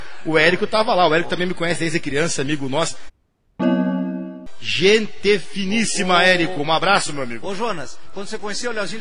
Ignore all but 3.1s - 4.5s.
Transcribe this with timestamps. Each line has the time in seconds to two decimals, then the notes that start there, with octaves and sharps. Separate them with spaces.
3.60 F#3 B3 C4 E4 C#5 D#5